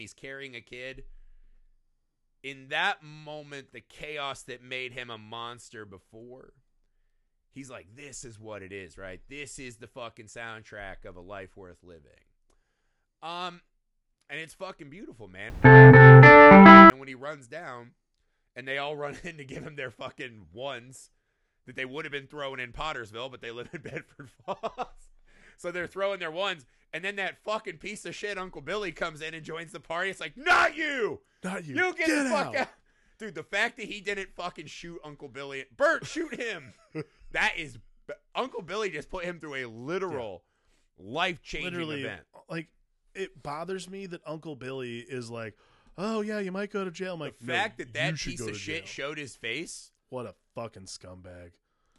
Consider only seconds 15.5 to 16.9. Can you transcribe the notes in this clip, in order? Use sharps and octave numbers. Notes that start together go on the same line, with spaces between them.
C3 A4
C3 A4
D4 A4
G3
E4